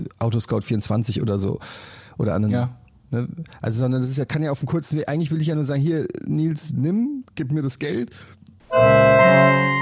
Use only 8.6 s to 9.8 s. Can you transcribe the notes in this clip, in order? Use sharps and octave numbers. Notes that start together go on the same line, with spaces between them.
C#2 A#2 C5 E5 F#6
C#3 F#3 A#5 C6